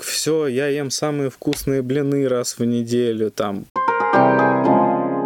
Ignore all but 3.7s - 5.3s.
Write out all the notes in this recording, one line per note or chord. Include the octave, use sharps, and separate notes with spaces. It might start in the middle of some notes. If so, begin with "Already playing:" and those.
C5
A#4
G#4
C3 E3 G3 G4
G#4
C#3 F3 G#3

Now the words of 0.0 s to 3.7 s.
все, я ем самые вкусные блины раз в неделю, там,